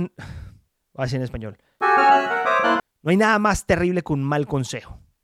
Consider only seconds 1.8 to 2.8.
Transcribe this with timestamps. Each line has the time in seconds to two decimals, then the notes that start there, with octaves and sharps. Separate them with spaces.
1.82 F#4 G4 A4 G#5
1.97 C#4 F#4 C#5 G#5 F6
2.11 E5 E6 F#6
2.30 A#4 F#5
2.45 C5 C#5 E5 D6 D#6
2.64 A#3 E4 F5 A5 C6 F#6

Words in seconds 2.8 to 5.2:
no hay nada más terrible que un mal consejo,